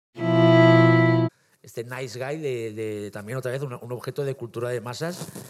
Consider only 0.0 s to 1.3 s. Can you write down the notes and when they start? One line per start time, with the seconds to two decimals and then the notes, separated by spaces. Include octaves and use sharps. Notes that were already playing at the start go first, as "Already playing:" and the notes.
0.20 B2 F3 E4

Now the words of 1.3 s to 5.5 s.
Este nice guy de, de- también otra vez un, un objeto de cultura de masas,